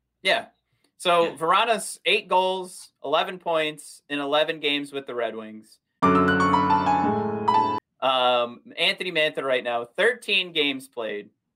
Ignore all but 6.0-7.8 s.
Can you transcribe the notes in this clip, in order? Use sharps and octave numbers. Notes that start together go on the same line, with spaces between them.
F#2 D3 F#3 D6
E6
F#6
C#6
B5
A5
G#5
A2 G#3
B5
A5